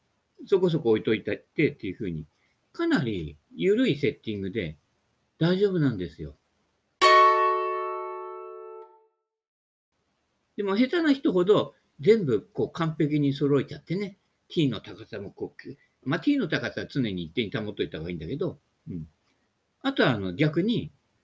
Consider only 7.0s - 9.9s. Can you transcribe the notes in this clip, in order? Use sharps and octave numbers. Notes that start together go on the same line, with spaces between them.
F#4 A4 D#5 C#6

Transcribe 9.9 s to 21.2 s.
でも下手な人ほど全部こう完璧に揃えちゃってね、T の高さもこう、まあ、T の高さは常に一定に保っといた方がいいんだけど、うん。あとは、あの、逆に、